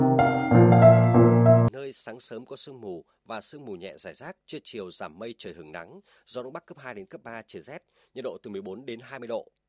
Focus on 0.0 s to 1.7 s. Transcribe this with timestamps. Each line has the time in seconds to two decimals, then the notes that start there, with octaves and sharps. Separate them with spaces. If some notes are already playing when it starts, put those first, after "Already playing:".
Already playing: C3 D#3
0.19 F5
0.51 A#2 F3
0.72 F5
0.82 E5
1.14 A#2 F3
1.46 E5